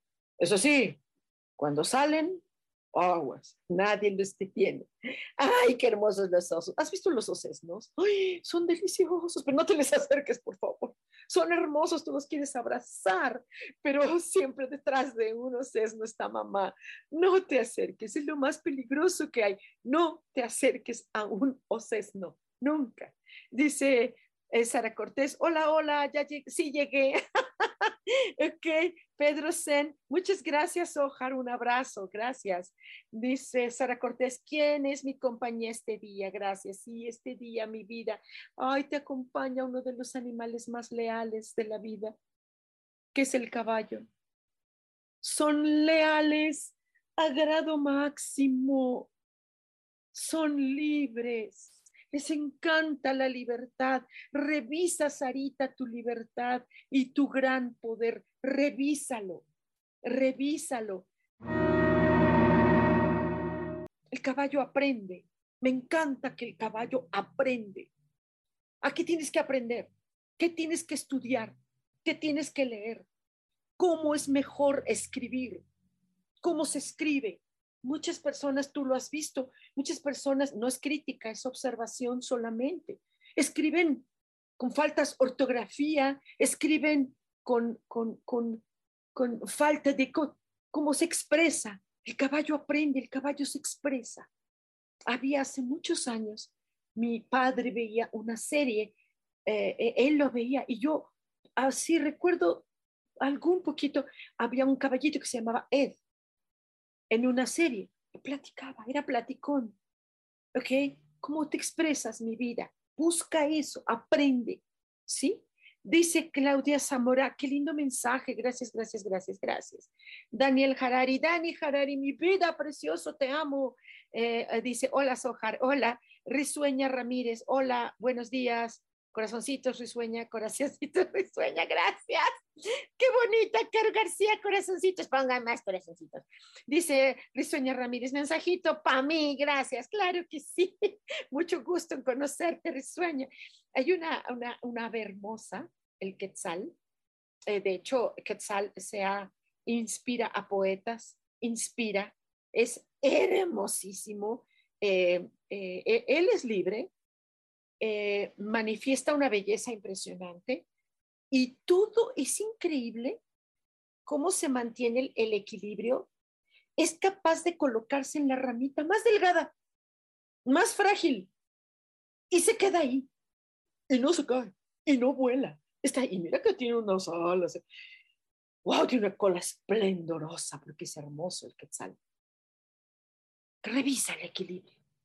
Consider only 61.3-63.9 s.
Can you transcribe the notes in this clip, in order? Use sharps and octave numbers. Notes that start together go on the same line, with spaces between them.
E2 A#2 F3 D#4 F#4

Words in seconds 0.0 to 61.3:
Eso sí, cuando salen, aguas, nadie los detiene. Ay, qué hermosos los osos. ¿Has visto los osesnos? Ay, son deliciosos, pero no te les acerques, por favor. Son hermosos, tú los quieres abrazar, pero siempre detrás de un osesno está mamá. No te acerques, es lo más peligroso que hay. No te acerques a un osesno, nunca. Dice eh, Sara Cortés, hola, hola, ya llegué, sí llegué. ok, Pedro Sen, muchas gracias, Ojar, un abrazo, gracias. Dice Sara Cortés, ¿quién es mi compañía este día? Gracias, sí, este día, mi vida. Ay, te acompaña uno de los animales más leales de la vida, que es el caballo. Son leales a grado máximo, son libres les encanta la libertad. Revisa, Sarita, tu libertad y tu gran poder. Revísalo, revísalo.